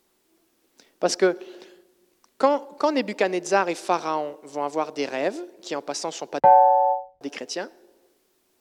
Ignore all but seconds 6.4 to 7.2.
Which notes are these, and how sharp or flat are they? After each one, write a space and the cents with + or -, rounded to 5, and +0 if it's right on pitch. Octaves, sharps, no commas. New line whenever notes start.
C#5 +10 F#5 +15 A5 -5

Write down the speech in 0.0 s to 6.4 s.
Parce que quand, quand Nebuchadnezzar et Pharaon vont avoir des rêves, qui en passant ne sont pas